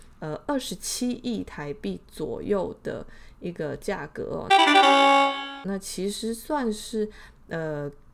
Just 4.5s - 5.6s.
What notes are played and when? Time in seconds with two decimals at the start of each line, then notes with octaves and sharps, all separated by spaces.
4.51 G4
4.58 E4
4.66 D4
4.74 G4
4.82 C#4